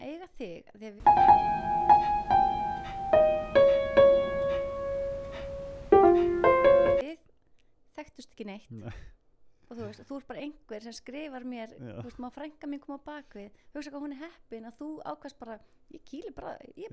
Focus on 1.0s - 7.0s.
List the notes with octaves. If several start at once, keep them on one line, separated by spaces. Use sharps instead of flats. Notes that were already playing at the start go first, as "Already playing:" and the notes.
G#5
G5
G#5
G#5
G5
D#5
C#5
C#5
G4
F4
C5
C#5
C#5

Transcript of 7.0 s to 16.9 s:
við þekktust ekki neitt Nei. og þú veist, þú ert bara einhver sem skrifar mér, Já. þú veist, má frænka mín koma á bakvið, hugsa hvað hún er heppin að þú ákvæmst bara, ég kýli bara ég